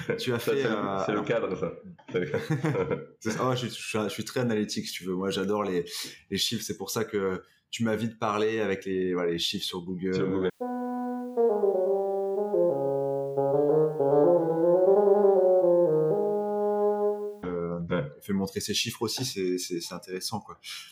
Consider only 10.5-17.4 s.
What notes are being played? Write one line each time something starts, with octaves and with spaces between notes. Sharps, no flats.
B3
A#3
G#3
G3
F#3
G3
G#3
F3
C#3
C#3
D3
D#3
C#3
D3
F3
E3
E3
F3
F#3
G3
G#3
G3
G#3
G3
F#3
F3
D#3
G#3